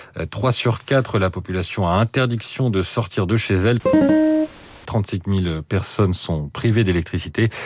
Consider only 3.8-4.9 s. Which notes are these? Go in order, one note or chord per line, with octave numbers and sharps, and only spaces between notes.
C5
D#4
C#4
D#4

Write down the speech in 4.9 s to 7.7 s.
36 000 personnes sont privées d'électricité